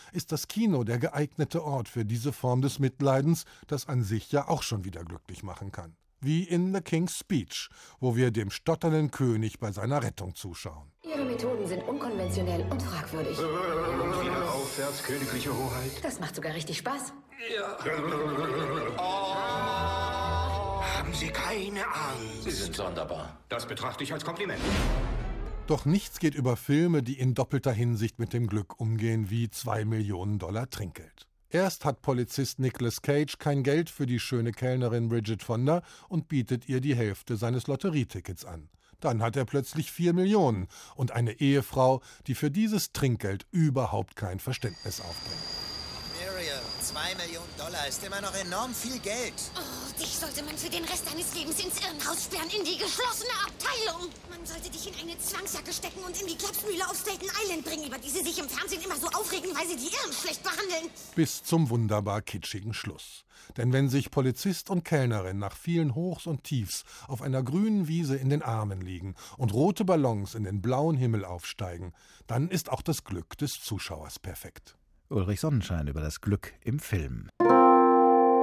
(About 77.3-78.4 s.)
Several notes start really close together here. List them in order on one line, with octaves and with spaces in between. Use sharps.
F4 A#4 C4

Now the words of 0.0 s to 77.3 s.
ist das Kino der geeignete Ort für diese Form des Mitleidens, das an sich ja auch schon wieder glücklich machen kann. Wie in The King's Speech, wo wir dem stotternden König bei seiner Rettung zuschauen. Ihre Methoden sind unkonventionell und fragwürdig. Und wieder aufwärts, königliche Hoheit. Das macht sogar richtig Spaß. Ja. Haben Sie keine Angst? Sie sind sonderbar. Das betrachte ich als Kompliment. Doch nichts geht über Filme, die in doppelter Hinsicht mit dem Glück umgehen, wie 2 Millionen Dollar Trinkgeld. Erst hat Polizist Nicolas Cage kein Geld für die schöne Kellnerin Bridget Fonda und bietet ihr die Hälfte seines Lotterietickets an. Dann hat er plötzlich vier Millionen und eine Ehefrau, die für dieses Trinkgeld überhaupt kein Verständnis aufbringt. Zwei Millionen Dollar ist immer noch enorm viel Geld. Oh, dich sollte man für den Rest deines Lebens ins Irrenhaus sperren, in die geschlossene Abteilung. Man sollte dich in eine Zwangsjacke stecken und in die Klapsmühle auf Staten Island bringen, über die sie sich im Fernsehen immer so aufregen, weil sie die Irren schlecht behandeln. Bis zum wunderbar kitschigen Schluss. Denn wenn sich Polizist und Kellnerin nach vielen Hochs und Tiefs auf einer grünen Wiese in den Armen liegen und rote Ballons in den blauen Himmel aufsteigen, dann ist auch das Glück des Zuschauers perfekt. Ulrich Sonnenschein über das Glück im Film.